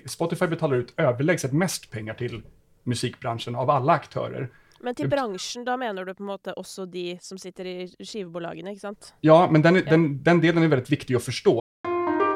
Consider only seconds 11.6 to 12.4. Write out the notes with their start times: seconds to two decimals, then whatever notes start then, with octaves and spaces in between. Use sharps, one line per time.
11.84 F4
12.07 D#4
12.20 G4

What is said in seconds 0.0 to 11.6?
Spotify betalar ut överlägset mest pengar till musikbranschen av alla aktörer. Men til bransjen, da mener du på en måte også de som sitter i skivebolagene, ikke sant? Ja, men den, den, den delen er veldig viktig å forstå.